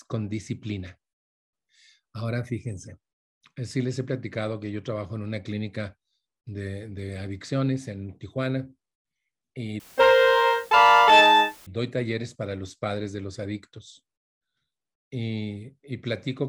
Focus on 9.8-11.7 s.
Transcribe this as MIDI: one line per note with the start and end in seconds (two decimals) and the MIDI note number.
9.98 10.55 70
9.98 10.55 72
10.72 11.03 70
10.72 11.03 74
10.72 11.03 77
10.72 11.03 81
10.72 11.03 83
11.08 11.43 56
11.08 11.43 63
11.08 11.43 81